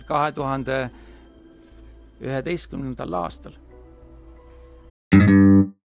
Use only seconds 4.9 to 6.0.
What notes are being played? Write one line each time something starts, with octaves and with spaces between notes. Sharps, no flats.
G2
G#2
G2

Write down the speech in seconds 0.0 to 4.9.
kahe tuhande üheteistkümnendal aastal